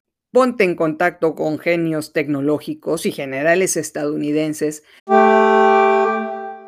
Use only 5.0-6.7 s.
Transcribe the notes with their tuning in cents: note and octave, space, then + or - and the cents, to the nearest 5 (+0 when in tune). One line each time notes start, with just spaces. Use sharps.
A3 +0 G4 +0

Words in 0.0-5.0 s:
Ponte en contacto con genios tecnológicos y generales estadounidenses